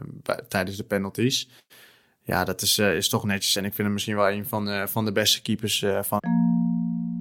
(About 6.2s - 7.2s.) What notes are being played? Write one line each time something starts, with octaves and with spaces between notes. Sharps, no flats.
F3 A#3